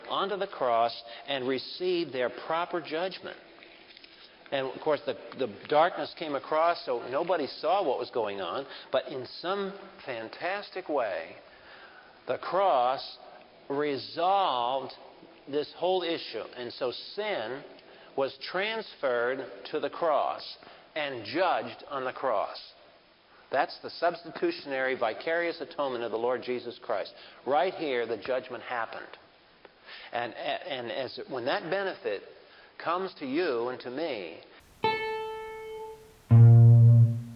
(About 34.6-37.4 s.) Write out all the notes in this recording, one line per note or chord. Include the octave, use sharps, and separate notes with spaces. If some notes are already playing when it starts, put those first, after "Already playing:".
A4
A#2